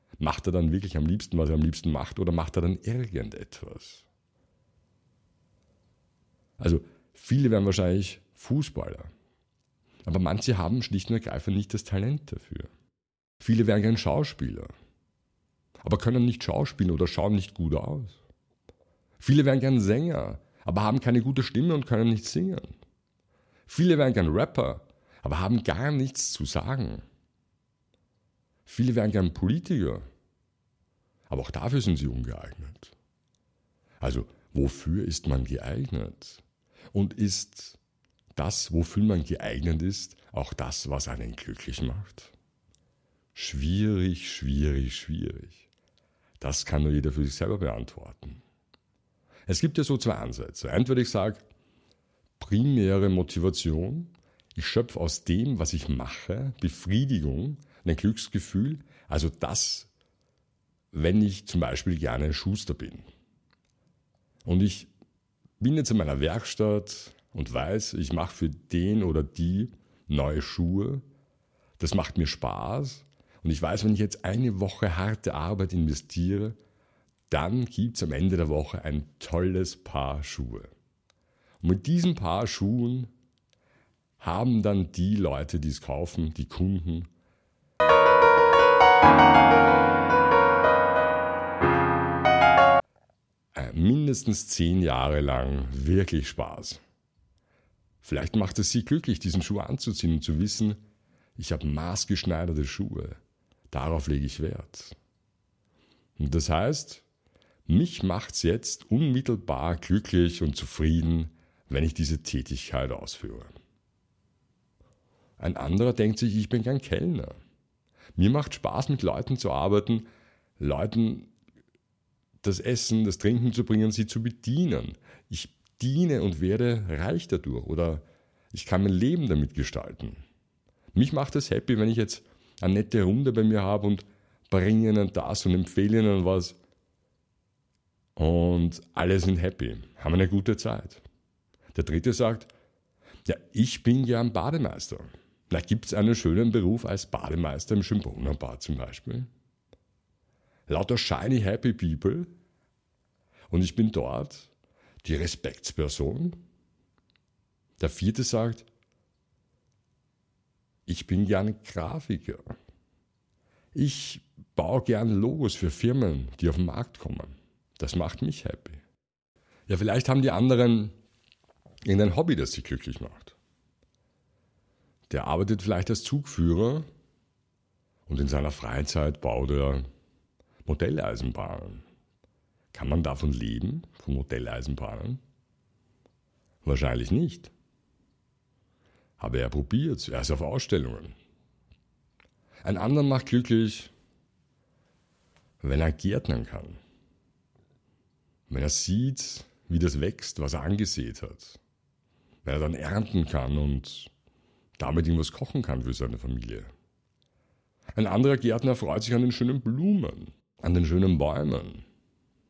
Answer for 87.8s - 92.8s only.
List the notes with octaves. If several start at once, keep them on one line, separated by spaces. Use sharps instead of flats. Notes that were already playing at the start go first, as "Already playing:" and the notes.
Already playing: D#2 B4 D#5
A#4 C#5
B4
A#4
A#4
C#5
B4
F#5 A#5
F2 D#3 A#3 C#4 G#5 B5
F#5 A#5
F5 G#5
A#4
B4
B4
A#4 C#5
B4 D#5
B4 D#5
F2 C#3 F3
D#5 F#5
F5 G#5
C#5 F5